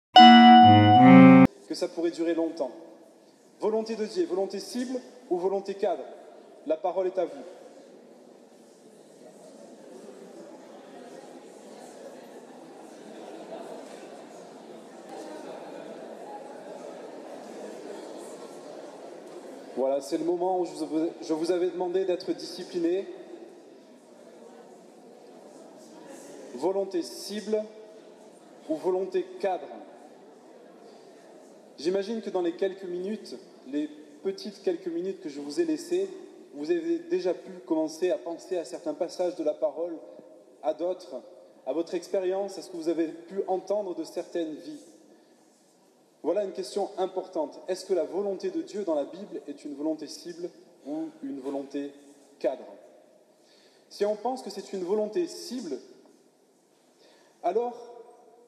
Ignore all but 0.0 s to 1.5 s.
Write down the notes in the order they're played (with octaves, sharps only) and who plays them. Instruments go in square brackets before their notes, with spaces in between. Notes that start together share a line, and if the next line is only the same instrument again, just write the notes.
[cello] A#3 E4 [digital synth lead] F#5
[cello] G#2
C3 F#3